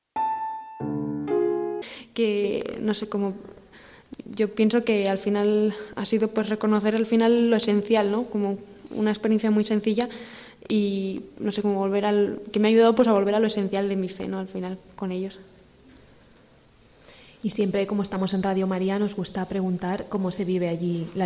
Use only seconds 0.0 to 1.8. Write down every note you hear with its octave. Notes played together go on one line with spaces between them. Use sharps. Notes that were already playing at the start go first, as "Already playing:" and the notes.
A5
D2
F4 G#4